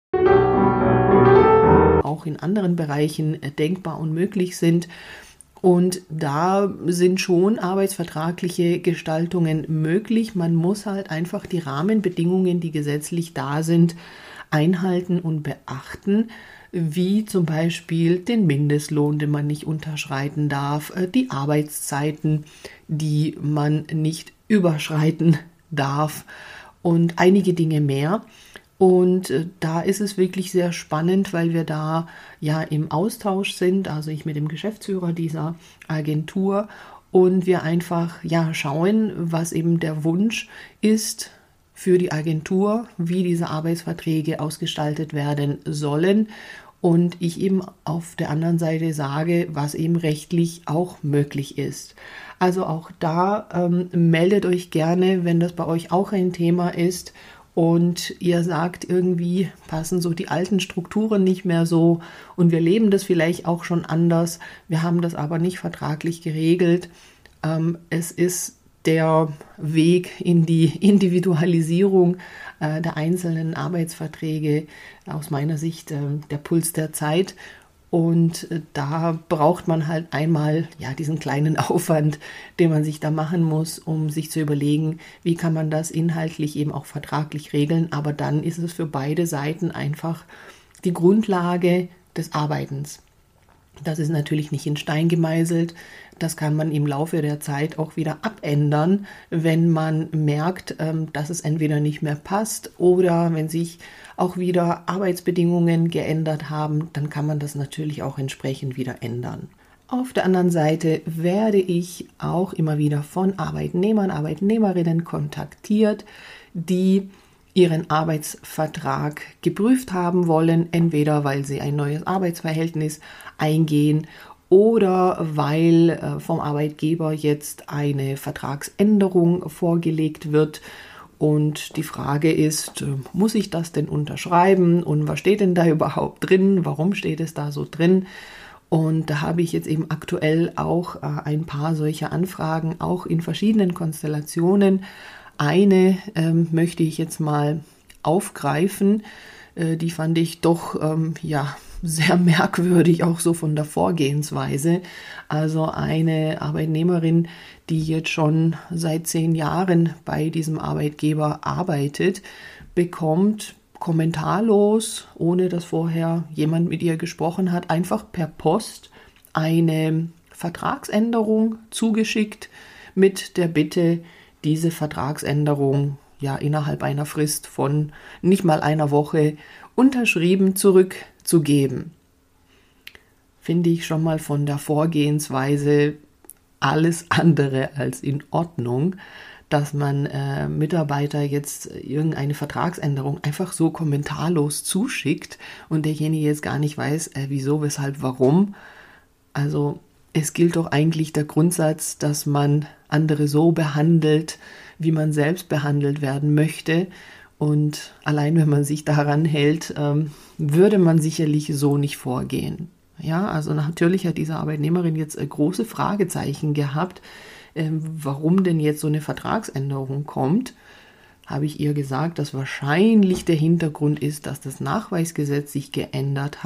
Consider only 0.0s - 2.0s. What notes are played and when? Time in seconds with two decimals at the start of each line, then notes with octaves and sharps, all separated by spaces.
0.13 F#4
0.26 B1 G4
0.53 B2 G3
0.81 B1
1.08 B2 G3
1.25 G4
1.35 E1 A4
1.63 E2 D#3 G3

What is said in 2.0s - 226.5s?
auch in anderen Bereichen äh, denkbar und möglich sind. Und da sind schon arbeitsvertragliche Gestaltungen möglich. Man muss halt einfach die Rahmenbedingungen, die gesetzlich da sind, einhalten und beachten, wie zum Beispiel den Mindestlohn, den man nicht unterschreiten darf, äh, die Arbeitszeiten, die man nicht überschreiten darf und einige Dinge mehr. Und äh, da ist es wirklich sehr spannend, weil wir da ja im Austausch sind, also ich mit dem Geschäftsführer dieser Agentur. Und wir einfach ja schauen, was eben der Wunsch ist für die Agentur, wie diese Arbeitsverträge ausgestaltet werden sollen. Und ich eben auf der anderen Seite sage, was eben rechtlich auch möglich ist. Also auch da ähm, meldet euch gerne, wenn das bei euch auch ein Thema ist und ihr sagt, irgendwie passen so die alten Strukturen nicht mehr so und wir leben das vielleicht auch schon anders, wir haben das aber nicht vertraglich geregelt. Ähm, es ist der Weg in die Individualisierung äh, der einzelnen Arbeitsverträge aus meiner Sicht äh, der Puls der Zeit. Und äh, da braucht man halt einmal ja diesen kleinen Aufwand, den man sich da machen muss, um sich zu überlegen, wie kann man das inhaltlich eben auch vertraglich regeln. Aber dann ist es für beide Seiten einfach die Grundlage des Arbeitens. Das ist natürlich nicht in Stein gemeißelt. Das kann man im Laufe der Zeit auch wieder abändern, wenn man merkt, ähm, dass es entweder nicht mehr passt oder wenn sich auch wieder Arbeitsbedingungen geändert haben, dann kann man das natürlich auch entsprechend wieder ändern. Auf der anderen Seite werde ich auch immer wieder von Arbeitnehmern, Arbeitnehmerinnen kontaktiert, die ihren Arbeitsvertrag geprüft haben wollen, entweder weil sie ein neues Arbeitsverhältnis eingehen oder weil äh, vom Arbeitgeber jetzt eine Vertragsänderung vorgelegt wird. Und die Frage ist, äh, muss ich das denn unterschreiben und was steht denn da überhaupt drin? Warum steht es da so drin? Und da habe ich jetzt eben aktuell auch äh, ein paar solcher Anfragen, auch in verschiedenen Konstellationen. Eine ähm, möchte ich jetzt mal aufgreifen. Äh, die fand ich doch ähm, ja sehr merkwürdig, auch so von der Vorgehensweise. Also eine Arbeitnehmerin, die jetzt schon seit zehn Jahren bei diesem Arbeitgeber arbeitet, bekommt kommentarlos, ohne dass vorher jemand mit ihr gesprochen hat, einfach per Post eine Vertragsänderung zugeschickt mit der Bitte, diese Vertragsänderung ja innerhalb einer Frist von nicht mal einer Woche unterschrieben zurückzugeben. Finde ich schon mal von der Vorgehensweise alles andere als in Ordnung, dass man äh, Mitarbeiter jetzt irgendeine Vertragsänderung einfach so kommentarlos zuschickt und derjenige jetzt gar nicht weiß, äh, wieso, weshalb, warum. Also es gilt doch eigentlich der Grundsatz, dass man andere so behandelt, wie man selbst behandelt werden möchte. Und allein wenn man sich daran hält, ähm, würde man sicherlich so nicht vorgehen. Ja, also natürlich hat diese Arbeitnehmerin jetzt äh, große Fragezeichen gehabt, ähm, warum denn jetzt so eine Vertragsänderung kommt. Habe ich ihr gesagt, dass wahrscheinlich der Hintergrund ist, dass das Nachweisgesetz sich geändert